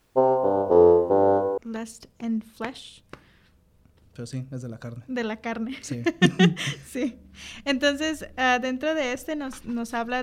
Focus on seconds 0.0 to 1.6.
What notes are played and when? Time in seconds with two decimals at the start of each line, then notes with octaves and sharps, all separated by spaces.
0.17 C3
0.44 G2
0.70 F2
1.10 G2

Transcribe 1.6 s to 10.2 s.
lust and flesh. Pero sí, es de la carne. De la carne. Sí. sí. Entonces, uh, dentro de este nos, nos habla